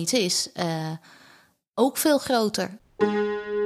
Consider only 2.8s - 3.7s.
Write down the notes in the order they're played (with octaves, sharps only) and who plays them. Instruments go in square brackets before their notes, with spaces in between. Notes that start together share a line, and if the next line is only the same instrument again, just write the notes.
[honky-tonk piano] G#3 [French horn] G#4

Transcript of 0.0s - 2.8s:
iets is, uh, ook veel groter.